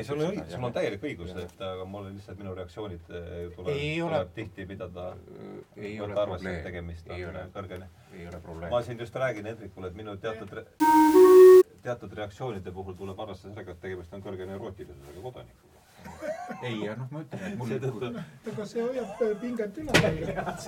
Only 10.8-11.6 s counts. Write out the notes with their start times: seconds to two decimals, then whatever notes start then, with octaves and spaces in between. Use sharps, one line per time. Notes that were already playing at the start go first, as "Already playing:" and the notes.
Already playing: D#4
11.14 F#4
11.28 F#4